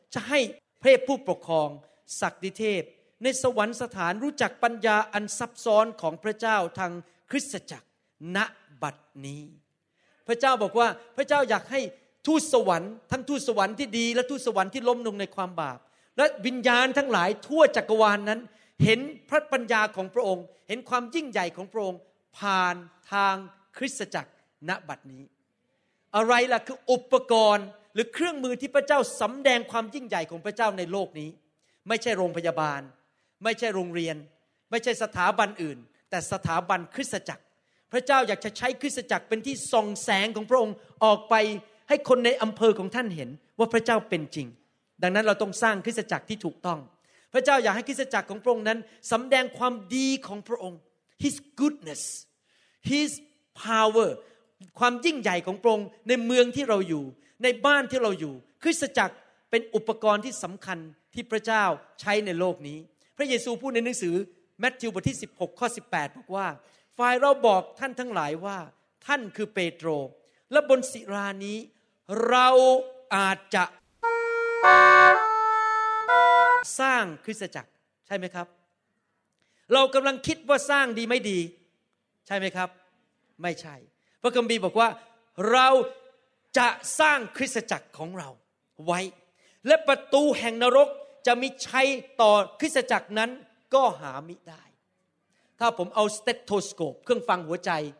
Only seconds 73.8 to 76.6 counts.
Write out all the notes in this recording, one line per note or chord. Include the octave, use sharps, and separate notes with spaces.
A#4
F#4 C5 D5 F#5
A4
B4 F5
B4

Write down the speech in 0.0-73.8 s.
จะให้เพศผู้ปกครองศักดิเทพในสวรรคสถานรู้จักปัญญาอันซับซ้อนของพระเจ้าทางคริสตจักรณบัดนี้พระเจ้าบอกว่าพระเจ้าอยากให้ทูตสวรรค์ทั้งทูตสวรรค์ที่ดีและทูตสวรรค์ที่ล้มลงในความบาปและวิญญาณทั้งหลายทั่วจักรวาลนนั้นเห็นพระปัญญาของพระองค์ เห็นความยิ่งใหญ่ของพระองค์ผ่านทางคริสตจักรณบัดนี้อะไรล่ะคืออุปกรณ์หรือเครื่องมือที่พระเจ้าสำแดงความยิ่งใหญ่ของพระเจ้าในโลกนี้ไม่ใช่โรงพยาบาลไม่ใช่โรงเรียนไม่ใช่สถาบันอื่นแต่สถาบันคริสตจักรพระเจ้าอยากจะใช้คริสตจักรเป็นที่ส่องแสงของพระองค์ออกไปให้คนในอำเภอของท่านเห็นว่าพระเจ้าเป็นจริงดังนั้นเราต้องสร้างคริสตจักรที่ถูกต้องพระเจ้าอยากให้คริสตจักรของพระองค์นั้นสำแดงความดีของพระองค์ His goodness His power ความยิ่งใหญ่ของพระองค์ในเมืองที่เราอยู่ในบ้านที่เราอยู่คริสตจักรเป็นอุปกรณ์ที่สำคัญที่พระเจ้าใช้ในโลกนี้พระเยซูพูดในหนังสือ แมทธิวบทที่ 16 ข้อ 18 บอกว่า ฝ่ายเราบอกท่านทั้งหลายว่าท่านคือเปโตรและบนศิรานี้เราอาจจะ